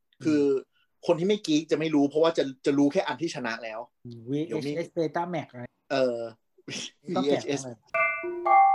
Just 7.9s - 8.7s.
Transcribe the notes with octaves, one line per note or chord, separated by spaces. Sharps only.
E5 D6 F#6 C7 D7 E7
F4
E5 G5 G#5 C#6 D6 C7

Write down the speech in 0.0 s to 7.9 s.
คือคนที่ไม่กีกจะไม่รู้ เพราะว่าจะจะรู้แค่อันที่ชนะแล้ว VHS Beta Max อะไรเออ VHS